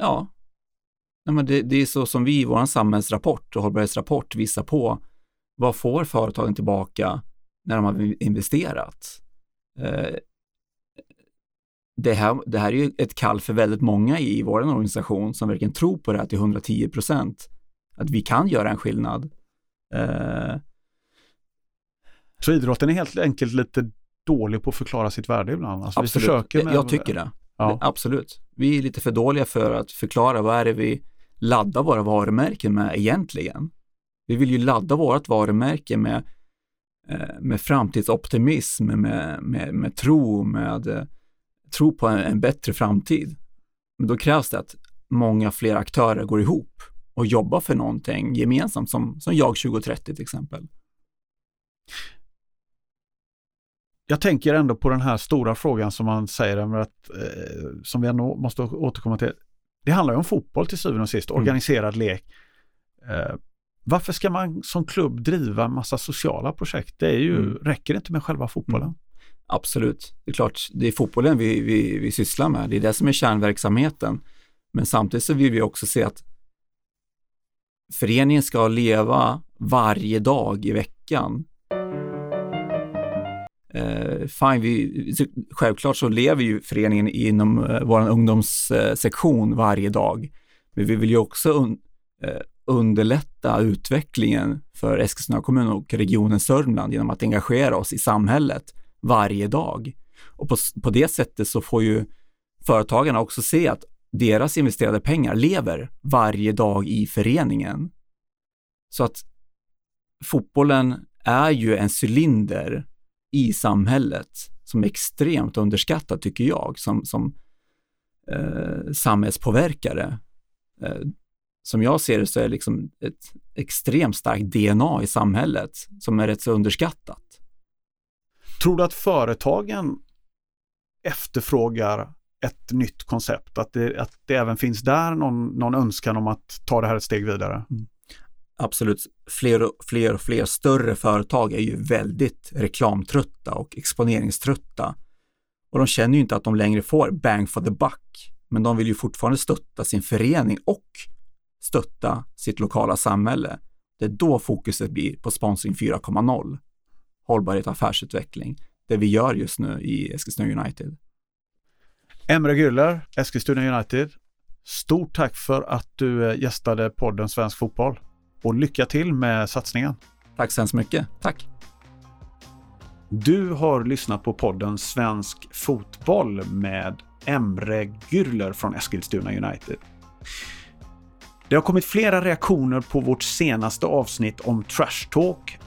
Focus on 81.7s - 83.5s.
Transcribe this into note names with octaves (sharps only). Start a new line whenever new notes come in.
F#3 D5
D3
D3
F#3 D5
D#3 F5
D#5
D#3 D5
G2 D#5
D5
D#5
G2
F5